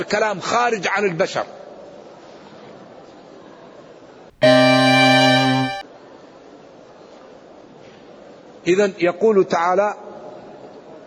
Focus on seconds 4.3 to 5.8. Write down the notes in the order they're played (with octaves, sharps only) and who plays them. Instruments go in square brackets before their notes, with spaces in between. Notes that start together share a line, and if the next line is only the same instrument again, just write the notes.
[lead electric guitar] C3 [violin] D5 G5 [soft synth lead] D#5